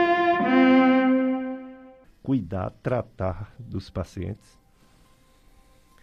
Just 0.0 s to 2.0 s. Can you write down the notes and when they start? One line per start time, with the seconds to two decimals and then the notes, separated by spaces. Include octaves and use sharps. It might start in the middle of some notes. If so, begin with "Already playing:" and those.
Already playing: F4
0.43 C4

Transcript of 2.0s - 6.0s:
cuidar, tratar dos pacientes?